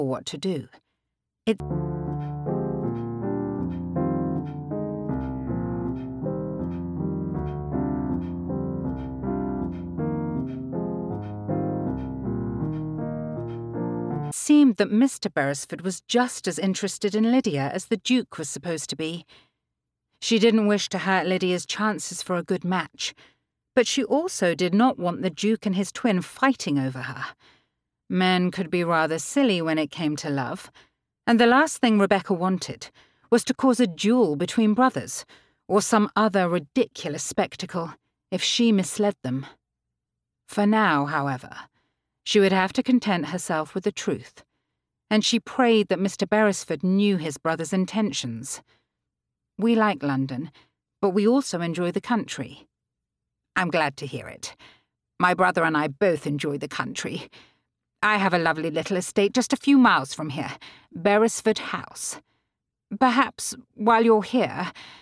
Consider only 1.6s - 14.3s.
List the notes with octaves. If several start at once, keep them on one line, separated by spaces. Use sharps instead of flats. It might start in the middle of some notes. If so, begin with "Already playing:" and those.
Already playing: D2
D3 F3
D3
F3 G#3 C4 G4
A#2
G3 D4 G4
F2
D#3 G3 C4 F4
D3
G#3 D#4
C2
A#2 F3
C3
D#3 G3 C4
F2
D#3 G3
D2
C3 G3 D4 F4
F2
D3 G3 C4
C2
C3 G3 D4 F4
F2
D#3 A#3
C3
F3 G#3
G#2
D#3 G3 C4 F4
C2
A#2 G3
D#3
A#3 D#4
A#2
F3 A#3 D4
D3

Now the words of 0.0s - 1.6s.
what to do. It